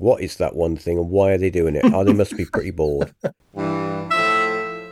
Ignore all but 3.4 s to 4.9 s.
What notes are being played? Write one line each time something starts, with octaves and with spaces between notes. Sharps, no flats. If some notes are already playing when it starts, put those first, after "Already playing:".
G2 E3
A2 F3 E5